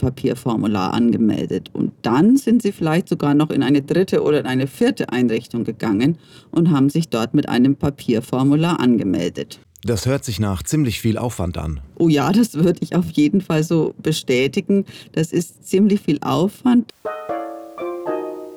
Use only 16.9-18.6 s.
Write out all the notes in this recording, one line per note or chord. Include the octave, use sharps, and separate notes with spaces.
A4 D#5 F#5
E4 A4 C#5 D5 F5 F#5
F4 C5 E5 D6
D#4 F#4 A#4 D#5 G#5 A5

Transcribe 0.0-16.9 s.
Papierformular angemeldet. Und dann sind sie vielleicht sogar noch in eine dritte oder in eine vierte Einrichtung gegangen und haben sich dort mit einem Papierformular angemeldet. Das hört sich nach ziemlich viel Aufwand an. Oh ja, das würde ich auf jeden Fall so bestätigen. Das ist ziemlich viel Aufwand.